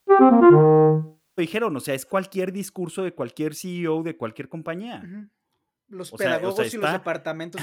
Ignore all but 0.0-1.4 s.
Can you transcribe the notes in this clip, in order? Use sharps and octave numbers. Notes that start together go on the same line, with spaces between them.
G4
C4
A#3
F4
D#3